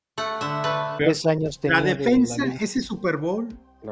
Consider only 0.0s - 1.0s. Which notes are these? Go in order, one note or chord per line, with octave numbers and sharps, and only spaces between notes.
A3 F#5
D3 E5
A3 B4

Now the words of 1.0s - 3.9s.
Años la defensa, ese Super Bowl,